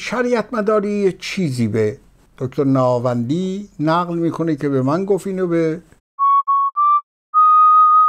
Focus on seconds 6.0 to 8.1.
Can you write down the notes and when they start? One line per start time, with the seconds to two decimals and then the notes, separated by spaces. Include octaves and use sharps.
6.19 C#6
6.48 C#6
6.76 D6
7.34 D#6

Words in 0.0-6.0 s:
شریعت مداری چیزی به دکتر ناوندی نقل می‌کنه که به من گفت اینو به